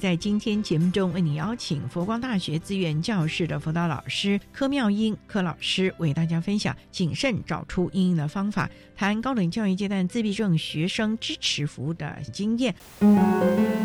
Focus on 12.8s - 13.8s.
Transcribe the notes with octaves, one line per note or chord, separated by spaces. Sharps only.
G#3
F#3
C5
A3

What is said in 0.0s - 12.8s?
在今天节目中，为你邀请佛光大学资源教室的辅导老师柯妙英柯老师，为大家分享谨慎找出应应的方法，谈高等教育阶段自闭症学生支持服务的经验。